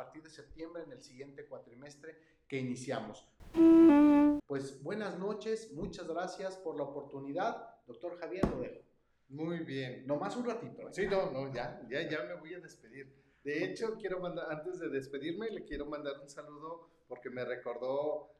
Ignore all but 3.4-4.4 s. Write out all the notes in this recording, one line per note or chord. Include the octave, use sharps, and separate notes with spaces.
E4
D4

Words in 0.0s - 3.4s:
partir de septiembre en el siguiente cuatrimestre que iniciamos.